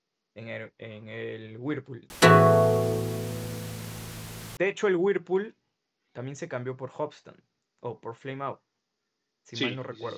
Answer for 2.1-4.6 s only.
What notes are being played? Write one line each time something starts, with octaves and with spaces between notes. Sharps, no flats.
A2 E3 B3 E4 F#4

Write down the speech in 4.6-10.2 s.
De hecho, el Whirlpool también se cambió por Hopstand o por Flame Out, si mal no recuerdo.